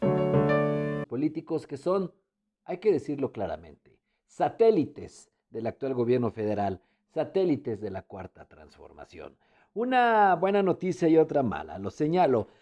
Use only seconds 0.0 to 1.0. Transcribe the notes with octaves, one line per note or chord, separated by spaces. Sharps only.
D3 F#3 A3 C#5
C#5
D3 A3 C#5
D5